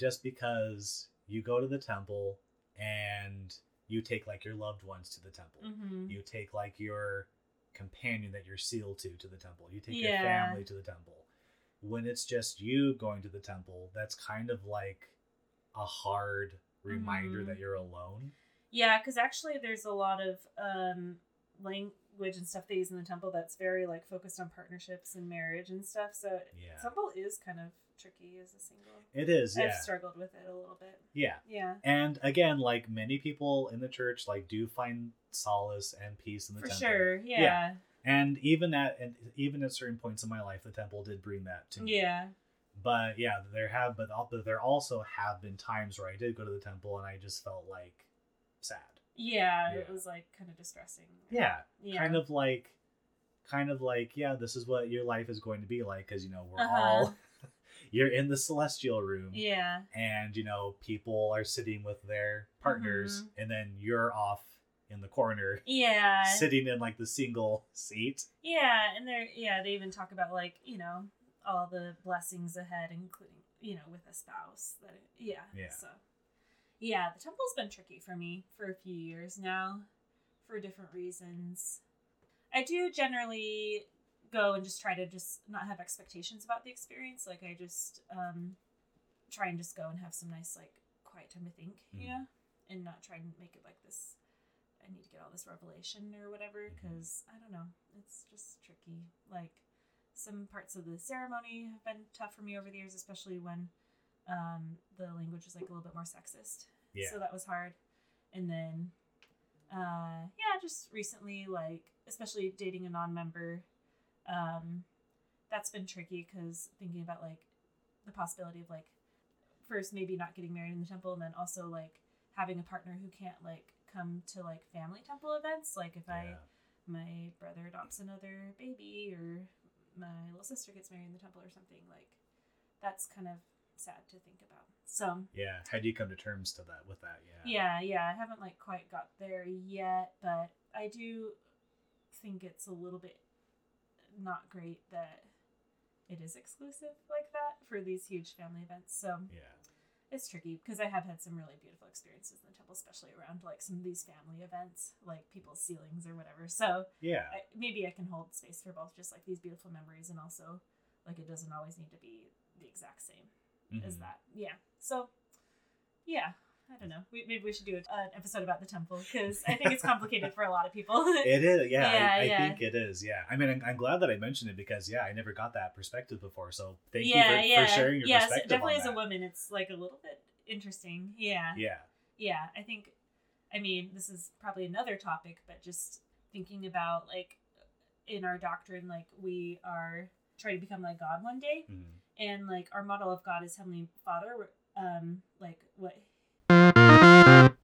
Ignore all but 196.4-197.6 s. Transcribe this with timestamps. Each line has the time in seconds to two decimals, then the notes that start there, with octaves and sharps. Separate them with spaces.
196.50 F3
196.76 A#2 F4
196.89 D#4
197.02 F3 F4
197.26 C3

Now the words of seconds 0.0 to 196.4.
just because you go to the temple and you take like your loved ones to the temple Mm-hmm. you take like your companion that you're sealed to to the temple you take Yeah. your family to the temple when it's just you going to the temple that's kind of like a hard reminder Mhm. that you're alone Yeah, because actually, there's a lot of um, language and stuff they use in the temple that's very like focused on partnerships and marriage and stuff. So yeah temple is kind of tricky as a single. it is yeah I've struggled with it a little bit. yeah Yeah, and again like many people in the church like do find solace and peace in the for temple sure. Yeah. and even at and even at certain points in my life, the temple did bring that to me. Yeah. But yeah, there have but but there also have been times where I did go to the temple and I just felt like sad. Yeah, it was like kind of distressing. Yeah, Yeah. kind of like kind of like yeah, this is what your life is going to be like because you know we're Uh-huh. all you're in the celestial room Yeah. and you know people are sitting with their partners Mhm. and then you're off in the corner Yeah. sitting in like the single seat. Yeah, and they're yeah, they even talk about like, you know, all the blessings ahead, including, you know, with a spouse. That yeah. Yeah. So yeah, the temple's been tricky for me for a few years now, for different reasons. I do generally go and just try to just not have expectations about the experience. Like I just um try and just go and have some nice like quiet time to think, you Mhm. know, and not try and make it like this. I need to get all this revelation or whatever Mhm. because I don't know. It's just tricky. Like some parts of the ceremony have been tough for me over the years, especially when um, the language was like a little bit more sexist. Yeah. So that was hard. And then, uh, yeah, just recently, like, especially dating a non member, um, that's been tricky because thinking about like the possibility of like first maybe not getting married in the temple and then also like having a partner who can't like come to like family temple events. Like if I my brother adopts another baby or my little sister gets married in the temple or something like that's kind of sad to think about so Yeah. How do you come to terms to that with that? Yeah. yeah yeah i haven't like quite got there yet but i do think it's a little bit not great that it is exclusive like that for these huge family events so Yeah. It's tricky because I have had some really beautiful experiences in the temple, especially around like some of these family events, like people's sealings or whatever. So Yeah. I, maybe I can hold space for both, just like these beautiful memories, and also like it doesn't always need to be the exact same as Mhm. that. Yeah. So yeah, I don't know. We, maybe we should do an episode about the temple because I think it's complicated for a lot of people. It is, yeah. Yeah, I, I yeah. think it is, yeah. I mean, I'm, I'm glad that I mentioned it because, yeah, I never got that perspective before. So thank yeah, you for, yeah, for sharing your yes, perspective. definitely on as a woman, it's like a little bit interesting. Yeah. Yeah, yeah i think i mean this is probably another topic but just thinking about like in our doctrine like we are trying to become like god one day Mhm. and like our model of god is heavenly father um like what